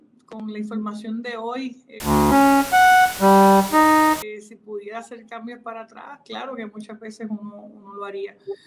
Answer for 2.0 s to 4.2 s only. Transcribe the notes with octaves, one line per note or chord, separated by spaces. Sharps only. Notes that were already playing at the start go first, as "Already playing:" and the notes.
D2
C#4
F#5
G3
D#4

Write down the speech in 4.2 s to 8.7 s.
si pudiera hacer cambios para atrás, claro que muchas veces uno, uno lo haría.